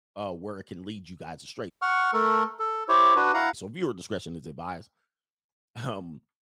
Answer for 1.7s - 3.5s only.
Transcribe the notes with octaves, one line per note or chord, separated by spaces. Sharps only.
F#5 C#6 F6
A3 A4 A#4
A4
E4 G4 C5 C#5
D4 F#4 B4
E4 F5 F#5 A#5